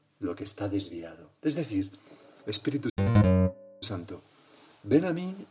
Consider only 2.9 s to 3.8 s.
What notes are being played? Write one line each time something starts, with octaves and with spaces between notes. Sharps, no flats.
G2
A#2
G#2
F#2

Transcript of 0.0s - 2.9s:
lo que está desviado. Es decir, Espíritu